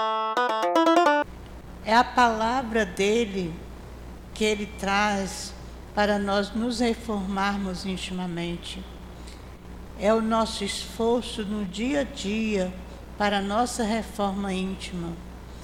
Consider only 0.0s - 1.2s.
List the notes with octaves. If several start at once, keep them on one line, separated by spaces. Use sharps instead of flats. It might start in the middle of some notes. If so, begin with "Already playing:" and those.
Already playing: A3
B3
A3
F3
E4
E4
F4
D4